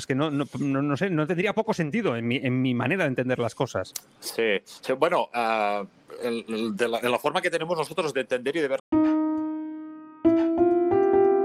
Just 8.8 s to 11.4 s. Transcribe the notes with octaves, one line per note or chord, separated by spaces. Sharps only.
D#4
E4
F4
G4
G4